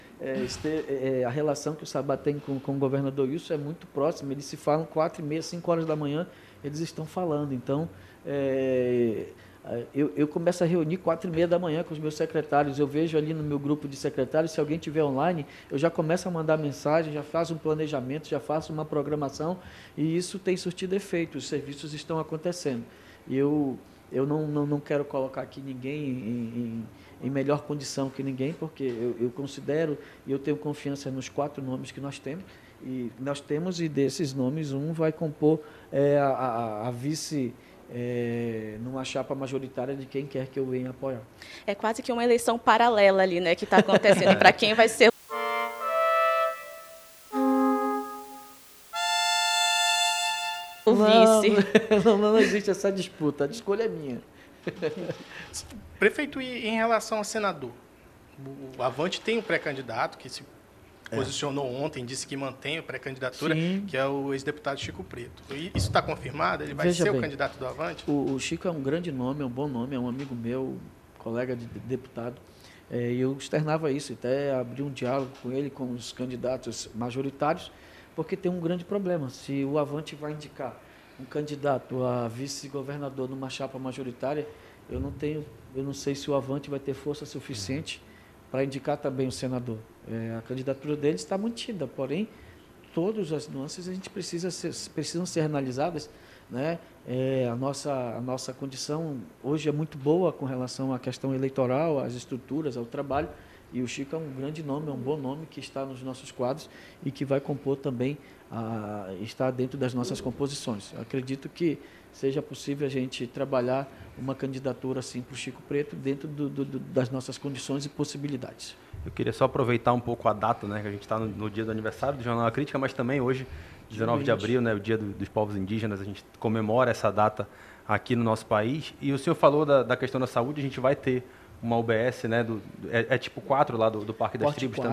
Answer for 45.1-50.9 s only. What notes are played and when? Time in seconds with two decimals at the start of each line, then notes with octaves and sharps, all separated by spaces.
45.31 A#3 A4 D5 C6
45.81 C5 D5 E5
47.33 C4 G#4
48.94 F5 A5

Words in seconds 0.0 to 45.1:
é, este, é, a relação que o Sabá tem com, com o governador Wilson é muito próxima. Eles se falam quatro e meia, cinco horas da manhã, eles estão falando. Então, é, eu, eu, começo a reunir quatro e meia da manhã com os meus secretários. Eu vejo ali no meu grupo de secretários, se alguém tiver online, eu já começo a mandar mensagem, já faço um planejamento, já faço uma programação e isso tem surtido efeito. Os serviços estão acontecendo. Eu, eu não, não, não quero colocar aqui ninguém em, em, em melhor condição que ninguém, porque eu, eu considero e eu tenho confiança nos quatro nomes que nós temos. E nós temos, e desses nomes, um vai compor é, a, a, a vice é, numa chapa majoritária de quem quer que eu venha apoiar. É quase que uma eleição paralela ali, né, que está acontecendo para quem vai ser